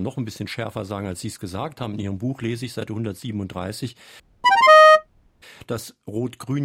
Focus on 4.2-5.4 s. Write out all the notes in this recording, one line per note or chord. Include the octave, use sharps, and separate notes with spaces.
B5
G5
A#5
C6
D#5